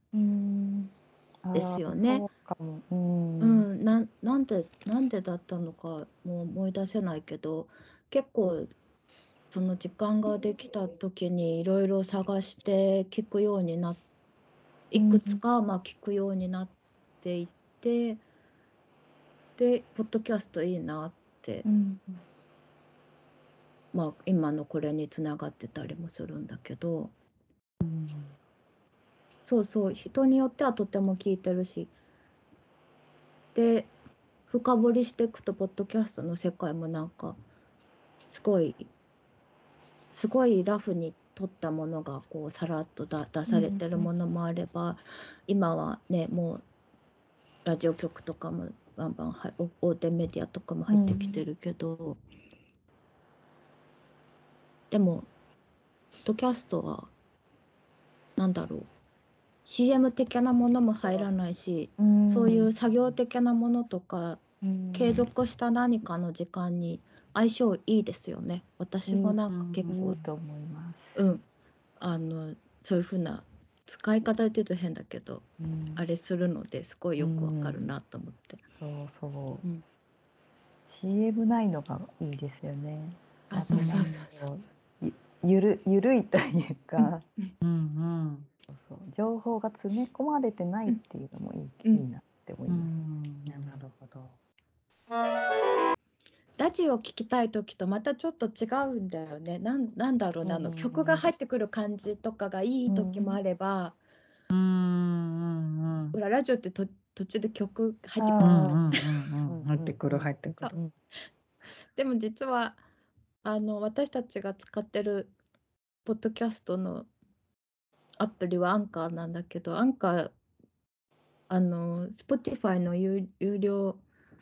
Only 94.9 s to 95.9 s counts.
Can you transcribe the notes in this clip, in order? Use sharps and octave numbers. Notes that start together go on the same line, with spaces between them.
A#3
D5 E5
F#5
A4 C#5
G4 B4
E4 B4 C6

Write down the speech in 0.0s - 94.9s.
うんうんですよね。うん。うん、ななんでなんでだったのかもう思い出せないけど結構その時間ができた時にいろいろ探して聞くようになっいくつかまあ聞くようになっていって、でポッドキャストいいなってうん。まあ、今のこれにつながってたりもするんだけど、うんそうそう、人によってはとても聞いてるし、で、深掘りしていくと、ポッドキャストの世界もなんか、すごい、すごいラフに撮ったものが、こう、さらっとだ出されてるものもあれば、今はね、もう、ラジオ局とかもバンバンは大手メディアとかも入ってきてるけど、でも、ポッドキャストは、なんだろう、CM 的なものも入らないし、そういう作業的なものとか、継続した何かの時間に相性いいですよね。私もなんか結構、いいと思います。うん、あの、そういうふうな使い方で言うと変だけど、うんあれするのですごいよくわかるなと思って。そうそう。うん CM ないのがいいですよね。あ、そうそうそうそう。う。ゆゆるゆるいというか、うんうん。そうそう情報が詰め込まれてないっていうのもいい,、うんいいなって思いうます。ん。なるほど。